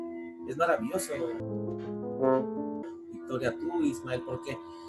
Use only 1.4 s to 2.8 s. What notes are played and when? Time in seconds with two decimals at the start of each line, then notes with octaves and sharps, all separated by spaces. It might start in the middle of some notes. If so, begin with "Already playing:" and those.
Already playing: A2 A3 C4
1.49 G#3
1.67 F4
1.84 G#3
2.03 B3
2.21 C3 G#4
2.39 A3
2.57 D4